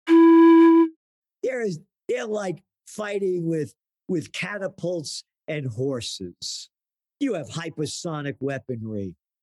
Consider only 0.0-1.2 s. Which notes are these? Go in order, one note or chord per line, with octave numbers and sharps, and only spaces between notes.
E4